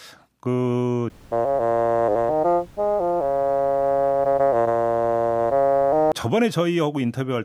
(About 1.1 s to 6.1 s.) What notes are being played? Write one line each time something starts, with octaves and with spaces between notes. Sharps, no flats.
A#2
C#3
A#2
G#2
A#2
D#3
F3
G#3
F3
C#3
C#3
C#3
A#2
A#2
C#3
D#3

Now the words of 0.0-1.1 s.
그